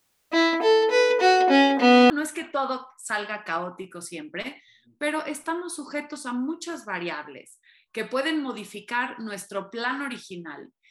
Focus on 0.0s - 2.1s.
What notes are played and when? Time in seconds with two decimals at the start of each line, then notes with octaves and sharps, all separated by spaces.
0.33 E4
0.62 A4
0.91 B4
1.21 F#4
1.50 C#4
1.80 B3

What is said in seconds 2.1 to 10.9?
No es que todo salga caótico siempre, pero estamos sujetos a muchas variables que pueden modificar nuestro plan original.